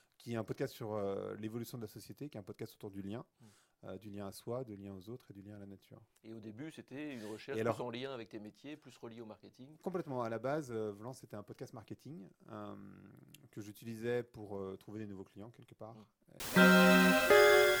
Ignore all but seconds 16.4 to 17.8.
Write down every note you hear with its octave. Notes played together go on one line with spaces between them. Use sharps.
F#3 C4 D#5 E6 F6 G6 B6
F#4 G#4 D5 G#6 A6 C7